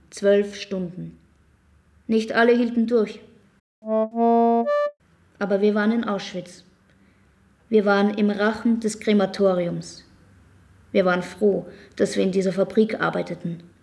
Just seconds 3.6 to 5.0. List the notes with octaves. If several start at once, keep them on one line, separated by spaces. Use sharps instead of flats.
A3
A#3
D5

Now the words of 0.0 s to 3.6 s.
Zwölf Stunden. Nicht alle hielten durch,